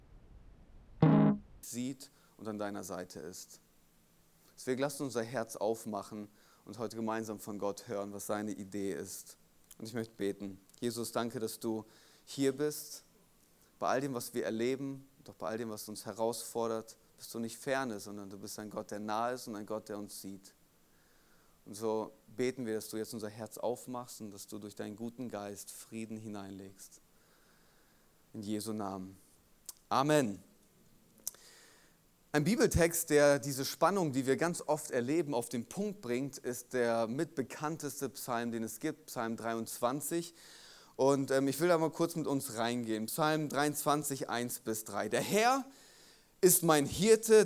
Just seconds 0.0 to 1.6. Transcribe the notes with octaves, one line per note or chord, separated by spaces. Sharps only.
D#3 G#3 A3 C#4